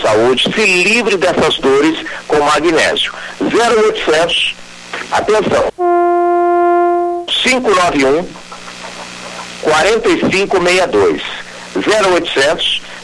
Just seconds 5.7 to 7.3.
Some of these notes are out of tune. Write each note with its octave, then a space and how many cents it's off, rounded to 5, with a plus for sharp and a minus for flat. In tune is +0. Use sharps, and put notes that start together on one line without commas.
F4 +0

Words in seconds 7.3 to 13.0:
591 4562. 0800